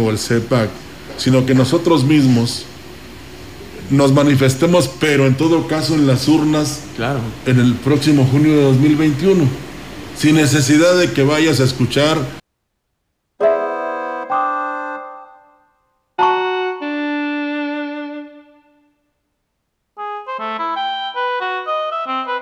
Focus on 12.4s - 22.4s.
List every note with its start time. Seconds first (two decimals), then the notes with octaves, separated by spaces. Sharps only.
13.40 B3 E4 G#4 C5 D5 E5
14.30 D4 C5 G5 D6 D#6
16.19 F#4 A5 A#5 C#6
16.82 D4
19.98 G#4
20.27 C5
20.39 A3
20.59 E4
20.76 G5
21.15 B4
21.41 F#4
21.67 D#5
21.92 E5
22.07 C4
22.27 B4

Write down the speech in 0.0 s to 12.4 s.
o el CEPAC, sino que nosotros mismos nos manifestemos, pero en todo caso en las urnas Claro. en el próximo junio de 2021, sin necesidad de que vayas a escuchar